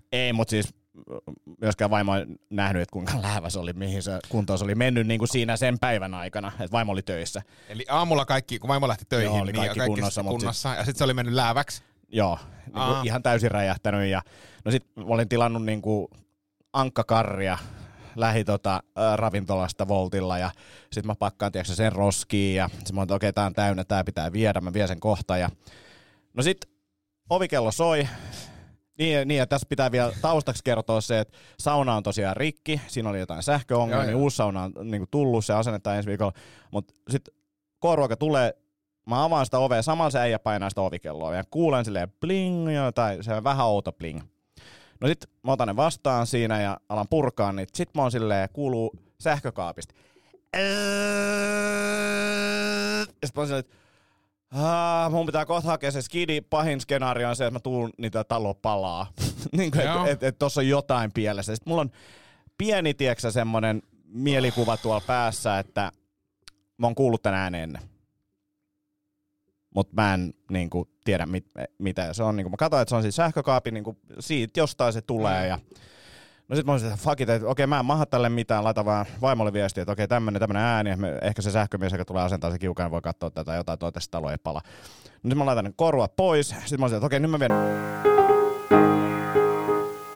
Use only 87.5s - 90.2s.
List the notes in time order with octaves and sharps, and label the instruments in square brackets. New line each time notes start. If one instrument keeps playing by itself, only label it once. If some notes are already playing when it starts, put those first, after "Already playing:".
Already playing: [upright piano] G#2 D#3 C5
G#4
G4
G#4
G#2 D#3 G#4
G#4
G#4